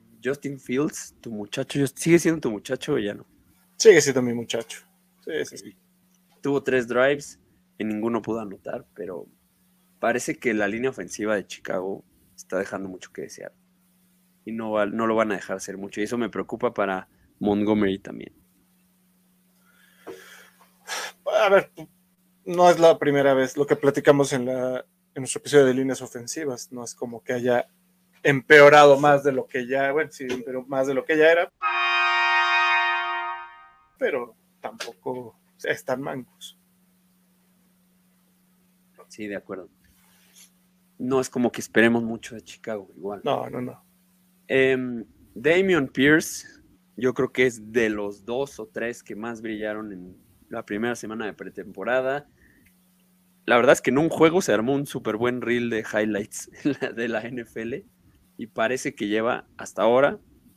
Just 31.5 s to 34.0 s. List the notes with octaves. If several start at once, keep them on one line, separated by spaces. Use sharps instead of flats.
F4 G5 A#5 C#6 D#6